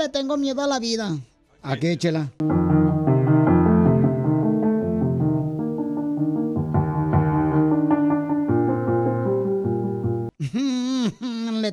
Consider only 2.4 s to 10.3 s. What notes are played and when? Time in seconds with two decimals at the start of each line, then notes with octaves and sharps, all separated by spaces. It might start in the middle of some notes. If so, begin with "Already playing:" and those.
Already playing: D#3
2.50 F2
2.70 D#3
2.89 D#3
3.07 C3
3.27 D#3
3.47 F2
3.66 A3
3.85 C3
4.04 C3
4.24 D#3
4.43 A3
4.62 A3
4.81 F2
5.01 C3
5.20 D#3
5.40 D#3
5.59 A#3
5.78 D4
5.97 D4
6.17 D#3
6.36 A#3
6.56 D#2
6.74 D#2
6.95 D#3
7.13 D#2
7.33 D#3
7.51 D#3
7.71 D4
7.91 D4
8.10 D4
8.29 D4
8.48 A#2
8.68 C4
8.87 A#2
9.06 C4
9.25 G3
9.45 G3
9.64 A#2
9.83 G3
10.03 A#2